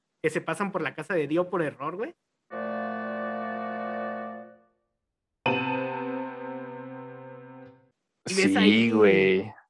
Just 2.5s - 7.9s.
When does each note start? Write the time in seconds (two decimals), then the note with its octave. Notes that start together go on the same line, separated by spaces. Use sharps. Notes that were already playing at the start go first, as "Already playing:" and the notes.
2.52 A#2 F3 A3 F#4 D5
5.46 C3 B3 C4 A5 D#7 F#7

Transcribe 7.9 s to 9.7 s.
Y ves sí, ahí, güey.